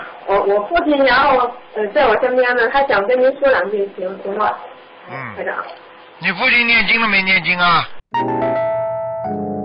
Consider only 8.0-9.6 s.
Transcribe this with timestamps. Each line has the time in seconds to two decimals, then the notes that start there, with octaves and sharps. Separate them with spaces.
8.14 B2 G#3 C#4 E4 G4 A#5
8.28 A5
8.42 E5
8.55 E5
9.24 G2 D3 F3 G#3 F#5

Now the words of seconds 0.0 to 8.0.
我我父亲，然后呃在我身边呢，他想跟您说两句，行行吗？嗯。台长。你父亲念经了没念经啊？